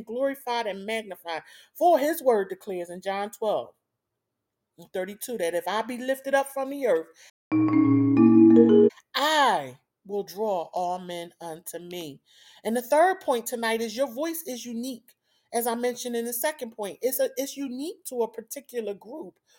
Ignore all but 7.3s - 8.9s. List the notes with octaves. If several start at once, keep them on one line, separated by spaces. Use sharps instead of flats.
A#2 D#4
D#4
C#4
A#2
A#3 E4
A#3
A#4
G#4